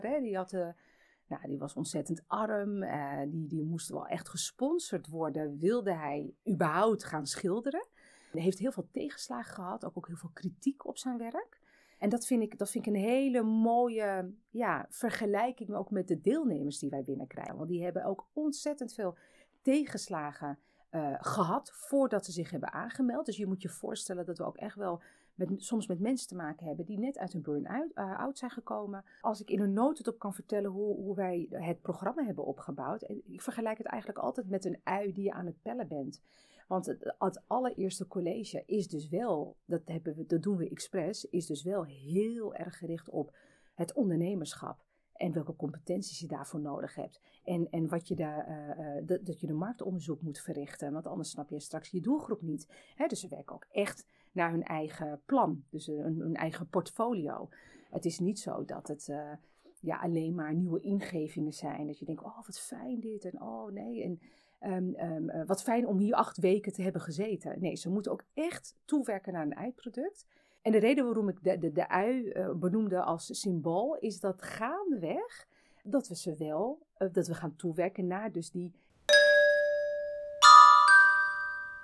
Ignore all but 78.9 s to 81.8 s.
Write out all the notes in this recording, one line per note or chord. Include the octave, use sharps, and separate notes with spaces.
D5 G#6
B5 D6 D#6 F6 A6
G6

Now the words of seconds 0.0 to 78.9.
Hè. Die, had, nou, die was ontzettend arm, die, die moest wel echt gesponsord worden, wilde hij überhaupt gaan schilderen. Hij heeft heel veel tegenslagen gehad, ook, ook heel veel kritiek op zijn werk. En dat vind ik, dat vind ik een hele mooie ja, vergelijking ook met de deelnemers die wij binnenkrijgen. Want die hebben ook ontzettend veel tegenslagen uh, gehad voordat ze zich hebben aangemeld. Dus je moet je voorstellen dat we ook echt wel met, soms met mensen te maken hebben die net uit een burn-out out zijn gekomen. Als ik in een notendop kan vertellen hoe, hoe wij het programma hebben opgebouwd. Ik vergelijk het eigenlijk altijd met een ui die je aan het pellen bent. Want het, het allereerste college is dus wel, dat, hebben we, dat doen we expres, is dus wel heel erg gericht op het ondernemerschap en welke competenties je daarvoor nodig hebt. En, en wat je daar, uh, uh, dat, dat je de marktonderzoek moet verrichten, want anders snap je straks je doelgroep niet. Hè, dus ze werken ook echt naar hun eigen plan, dus hun, eigen portfolio. Het is niet zo dat het uh, ja, alleen maar nieuwe ingevingen zijn. Dat je denkt, oh wat fijn dit en oh nee. En um, um, wat fijn om hier acht weken te hebben gezeten. Nee, ze moeten ook echt toewerken naar een eindproduct. En de reden waarom ik de, de, de ui uh, benoemde als symbool, is dat gaandeweg dat we ze wel, uh, dat we gaan toewerken naar dus die